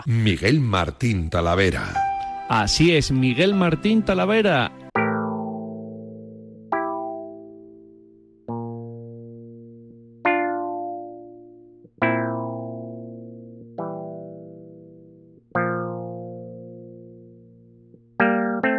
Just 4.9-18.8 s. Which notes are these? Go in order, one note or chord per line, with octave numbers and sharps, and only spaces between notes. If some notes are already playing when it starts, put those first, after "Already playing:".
A2 E3 G4 A#4
E4 G4
A#2
D4 F4
A#2 C4 E4
E3 G3
A#2 F3
G3 A#3
A3 C4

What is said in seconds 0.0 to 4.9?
Miguel Martín Talavera. Así es, Miguel Martín Talavera,